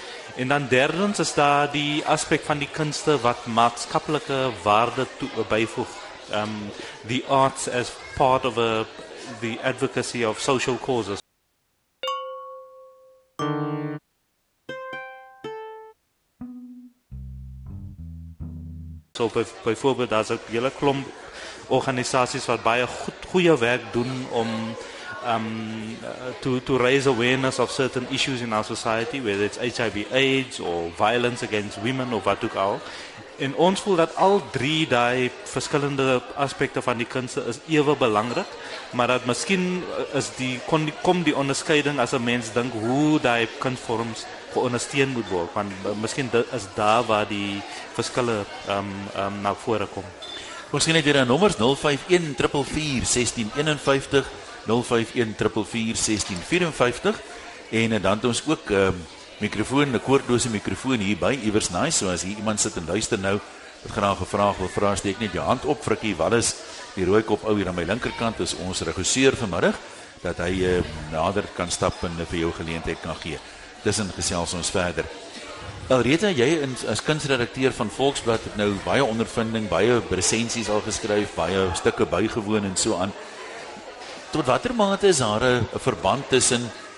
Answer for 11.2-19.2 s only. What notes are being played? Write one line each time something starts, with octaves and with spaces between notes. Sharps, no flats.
C5 C#6
D3 D#3 D6
C5
G5
A4
B3 C4
C2
F1 G2
E2
E2 D#3 F#3 B3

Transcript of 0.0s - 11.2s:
En dan derdens is daar die aspek van die kunste wat maatskaplike waarde toe byvoeg. Um the arts as part of a the advocacy of social causes.